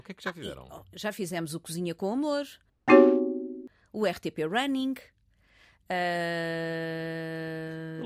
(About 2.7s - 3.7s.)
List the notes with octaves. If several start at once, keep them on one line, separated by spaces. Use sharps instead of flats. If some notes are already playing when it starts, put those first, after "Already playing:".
B3 C4 D#4 F#4 G4 C#5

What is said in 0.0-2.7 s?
O que é que já fizeram? Ah, já fizemos o Cozinha com Amor,